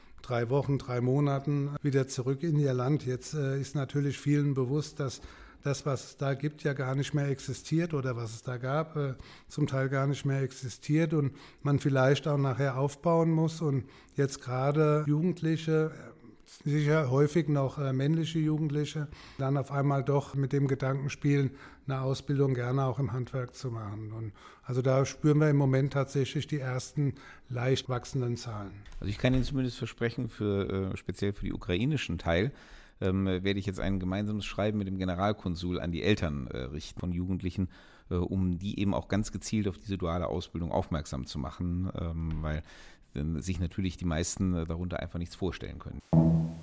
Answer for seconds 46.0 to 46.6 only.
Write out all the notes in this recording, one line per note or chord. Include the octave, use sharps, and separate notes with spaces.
E2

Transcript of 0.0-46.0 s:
drei Wochen, drei Monaten wieder zurück in ihr Land. Jetzt äh, ist natürlich vielen bewusst, dass das, was es da gibt, ja gar nicht mehr existiert oder was es da gab, äh, zum Teil gar nicht mehr existiert und man vielleicht auch nachher aufbauen muss. Und jetzt gerade Jugendliche, äh, sicher häufig noch äh, männliche Jugendliche, dann auf einmal doch mit dem Gedanken spielen, eine Ausbildung gerne auch im Handwerk zu machen. Und also da spüren wir im Moment tatsächlich die ersten leicht wachsenden Zahlen. Also ich kann Ihnen zumindest versprechen, für, speziell für die ukrainischen Teil, ähm, werde ich jetzt ein gemeinsames Schreiben mit dem Generalkonsul an die Eltern äh, richten von Jugendlichen, äh, um die eben auch ganz gezielt auf diese duale Ausbildung aufmerksam zu machen, ähm, weil äh, sich natürlich die meisten äh, darunter einfach nichts vorstellen können.